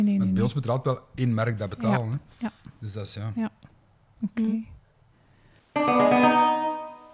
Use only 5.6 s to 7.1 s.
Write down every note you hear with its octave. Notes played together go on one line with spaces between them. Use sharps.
D4
B3
G#3
B3
D#4